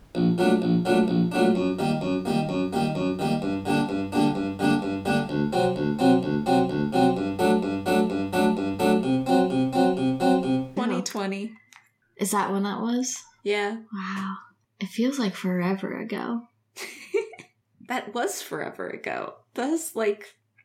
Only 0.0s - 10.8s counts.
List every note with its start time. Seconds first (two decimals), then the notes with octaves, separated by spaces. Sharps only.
0.15 A#1
0.38 A#2 F#3 A3 D4
0.62 A#1
0.85 A#2 F#3 A3 D4
1.08 A#1
1.32 A#2 F#3 A3 D4
1.55 F#2
1.79 D#3 G3 A#3
2.01 F#2
2.25 D#3 G3 A#3
2.49 F#2
2.73 D#3 G3 A#3
2.95 F#2
3.19 D#3 G3 A#3
3.42 G2
3.65 D3 G3 A#3 D4
3.89 G2
4.12 D3 G3 A#3 D4
4.35 G2
4.59 D3 G3 A#3 D4
4.82 G2
5.05 D3 G3 A#3 D4
5.29 D2
5.53 C3 F#3 C4
5.76 D2
5.99 C3 F#3 C4
6.23 D2
6.46 C3 F#3 C4
6.70 D2
6.93 C3 F#3 C4
7.17 G2
7.39 F#3 A3 D4 A4
7.63 G2
7.86 F#3 A3 D4 A4
8.10 G2
8.33 F#3 A3 D4 A4
8.57 G2
8.79 F#3 A3 D4 A4
9.03 C3
9.26 F#3 C4
9.50 C3
9.73 F#3 C4
9.97 C3
10.20 F#3 C4
10.43 C3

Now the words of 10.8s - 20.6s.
2020. Is that when that was? Yeah, Wow. It feels like forever ago. that was forever ago. That's like